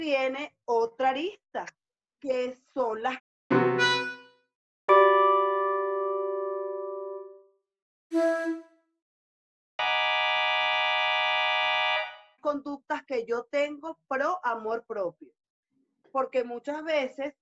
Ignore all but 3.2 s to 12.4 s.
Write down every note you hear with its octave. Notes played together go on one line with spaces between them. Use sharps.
C3 F#3 B3
B4
F#4 G4 D5 B5 D6 D7
E4
D#5 F#5 G#5 A#5 B5 D6